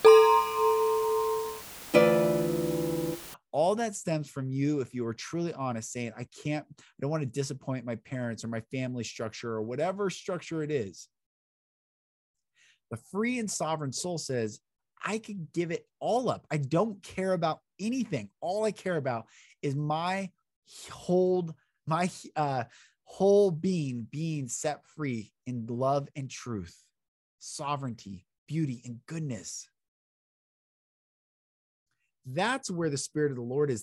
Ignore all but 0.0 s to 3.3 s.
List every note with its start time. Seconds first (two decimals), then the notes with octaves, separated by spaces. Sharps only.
0.05 A4 A#5 C6
1.94 D2 E3 F4 B4 D5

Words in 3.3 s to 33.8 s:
All that stems from you, if you are truly honest, saying, I can't, I don't want to disappoint my parents or my family structure or whatever structure it is. The free and sovereign soul says, I could give it all up. I don't care about anything. All I care about is my hold, my uh, whole being being set free in love and truth, sovereignty, beauty, and goodness. That's where the Spirit of the Lord is.